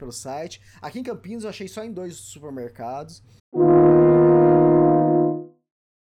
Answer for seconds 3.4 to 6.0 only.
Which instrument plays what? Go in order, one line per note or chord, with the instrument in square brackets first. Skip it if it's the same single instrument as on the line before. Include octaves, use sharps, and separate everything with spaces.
[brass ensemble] D#3 A#3 B3 D#4 F4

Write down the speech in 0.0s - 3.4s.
pelo site. Aqui em Campinas eu achei só em dois supermercados.